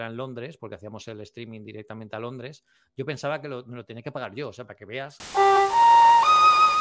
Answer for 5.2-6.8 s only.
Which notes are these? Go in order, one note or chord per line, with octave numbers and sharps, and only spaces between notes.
G4
A#5
D#6